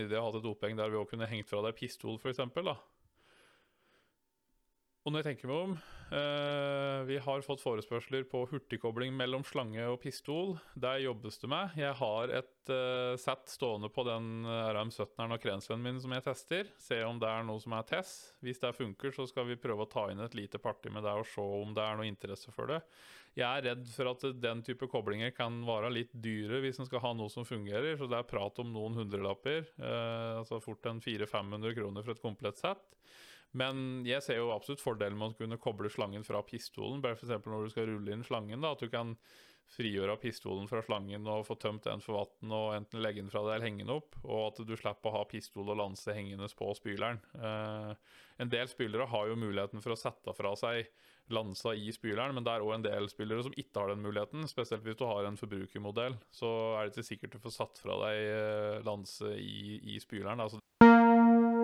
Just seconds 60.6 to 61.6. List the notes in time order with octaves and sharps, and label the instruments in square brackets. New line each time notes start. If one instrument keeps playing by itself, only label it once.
[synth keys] A#3